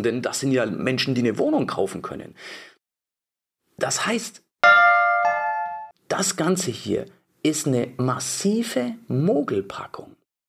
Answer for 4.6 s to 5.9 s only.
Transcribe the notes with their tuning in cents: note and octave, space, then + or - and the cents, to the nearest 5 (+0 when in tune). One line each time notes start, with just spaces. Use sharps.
D5 +25 F5 +0
F5 +0 A5 -20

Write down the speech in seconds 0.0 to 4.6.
denn das sind ja Menschen, die eine Wohnung kaufen können. Das heißt,